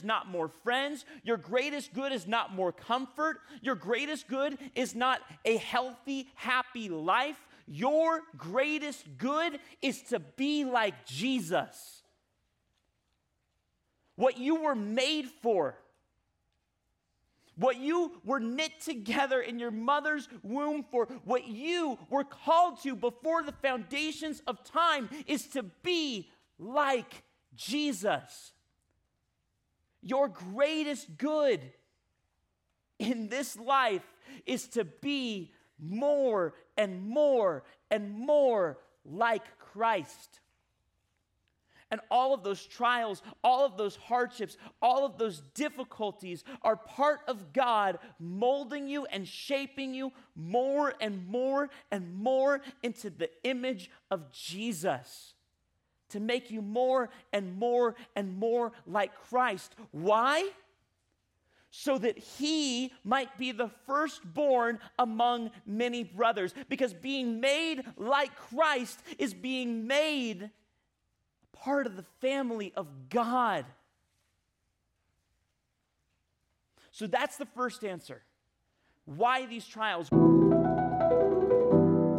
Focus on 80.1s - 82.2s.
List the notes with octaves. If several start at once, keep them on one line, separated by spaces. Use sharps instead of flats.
D2 C3 E3 B3 F#4
E4
F#4
G4
E5
F#5
F#5
F#5
E5
B4
G4
F#4
G4
B4
B4
G2 E3 G3 B3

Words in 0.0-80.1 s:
not more friends. Your greatest good is not more comfort. Your greatest good is not a healthy, happy life. Your greatest good is to be like Jesus. What you were made for what you were knit together in your mother's womb for, what you were called to before the foundations of time is to be like Jesus. Your greatest good in this life is to be more and more and more like Christ. And all of those trials, all of those hardships, all of those difficulties are part of God molding you and shaping you more and more and more into the image of Jesus. To make you more and more and more like Christ. Why? so that he might be the firstborn among many brothers. Because being made like Christ is being made part of the family of God. So that's the first answer. Why these trials?